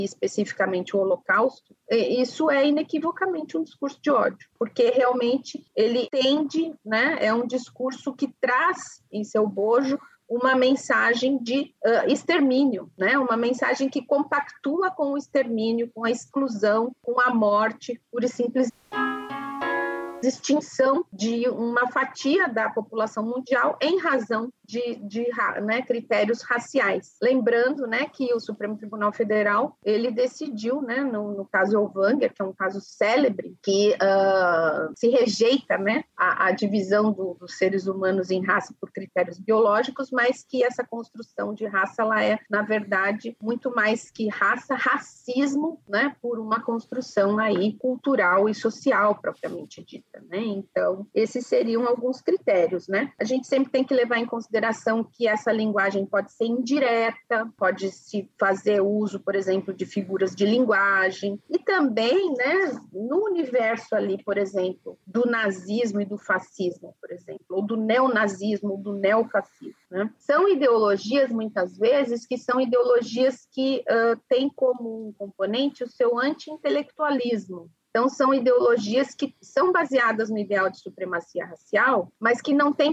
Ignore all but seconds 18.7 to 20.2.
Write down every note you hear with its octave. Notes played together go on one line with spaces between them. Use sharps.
C4 E4 G#4 G#5
A#3 C#4
C#4 E4 F4 A#4 C#5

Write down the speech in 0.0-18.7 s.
especificamente o Holocausto, isso é inequivocamente um discurso de ódio, porque realmente ele tende, né, é um discurso que traz em seu bojo uma mensagem de uh, extermínio, né? uma mensagem que compactua com o extermínio, com a exclusão, com a morte, por simples